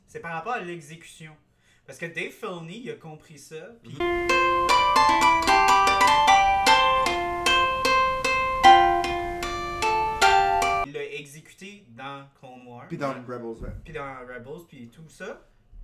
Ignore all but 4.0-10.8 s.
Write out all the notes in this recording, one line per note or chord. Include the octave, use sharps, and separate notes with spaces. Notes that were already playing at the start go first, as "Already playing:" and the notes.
Already playing: F4
C5
D5 B5 D6
A5 C6
E4
B5 D6
D6
G4 A5 C6
B5 D6
D5
B5
A5 C6
G4 B5 D6
C5 A5 C6
F4
C5
C5
C5
F4 G5 B5
F4
D5
A4
G4 F5 A5
D5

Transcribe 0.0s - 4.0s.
C'est par rapport à l'exécution. Parce que Dave Filoni, il a compris ça, puis Mhm.